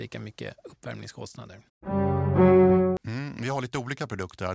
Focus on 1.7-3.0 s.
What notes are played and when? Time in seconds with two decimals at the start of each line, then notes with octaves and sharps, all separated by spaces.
1.85 F#2 C#3 G3
2.36 F#3